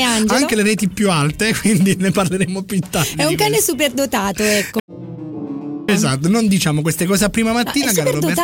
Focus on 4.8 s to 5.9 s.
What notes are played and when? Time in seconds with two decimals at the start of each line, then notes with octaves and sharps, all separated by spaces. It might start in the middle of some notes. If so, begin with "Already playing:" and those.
4.88 B2 F3 F#3 B3 D#4
5.03 E3
5.18 D#3
5.32 A2 D3 F3 G#3
5.46 C#3
5.61 D3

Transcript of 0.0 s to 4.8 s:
angelo. anche le reti più alte, quindi ne parleremo più tardi. È un cane super dotato, ecco.